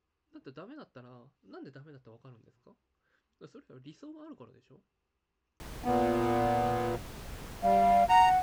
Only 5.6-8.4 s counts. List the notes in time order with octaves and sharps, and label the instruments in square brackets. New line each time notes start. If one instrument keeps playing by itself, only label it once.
[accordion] A#2 B3
[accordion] G3 [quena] F5
[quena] F#5 [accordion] A#5